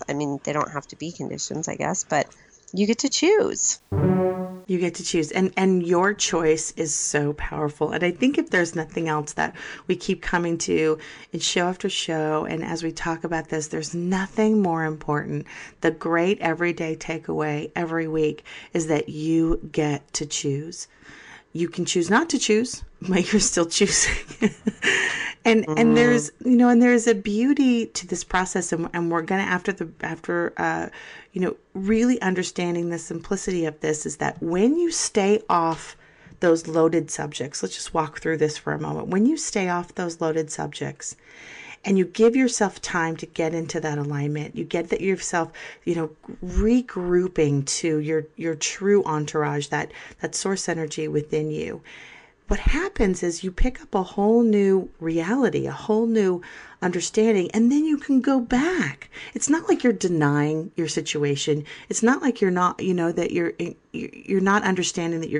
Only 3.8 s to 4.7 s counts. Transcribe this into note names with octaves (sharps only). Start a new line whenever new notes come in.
G2
D3
F#3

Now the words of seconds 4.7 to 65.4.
You get to choose, and and your choice is so powerful. And I think if there's nothing else that we keep coming to in show after show, and as we talk about this, there's nothing more important. The great everyday takeaway every week is that you get to choose. You can choose not to choose, but you're still choosing. and and there's you know and there's a beauty to this process and, and we're gonna after the after uh you know really understanding the simplicity of this is that when you stay off those loaded subjects let's just walk through this for a moment when you stay off those loaded subjects and you give yourself time to get into that alignment. You get that yourself you know regrouping to your your true entourage that that source energy within you what happens is you pick up a whole new reality, a whole new understanding, and then you can go back. It's not like you're denying your situation. It's not like you're not, you know, that you're eh, you're not understanding that you're